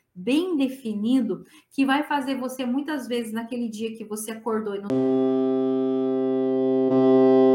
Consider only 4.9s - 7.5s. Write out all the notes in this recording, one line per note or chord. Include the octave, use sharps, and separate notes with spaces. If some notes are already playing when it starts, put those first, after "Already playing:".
Already playing: C3
C3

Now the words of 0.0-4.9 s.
bem definido, que vai fazer você muitas vezes naquele dia que você acordou e não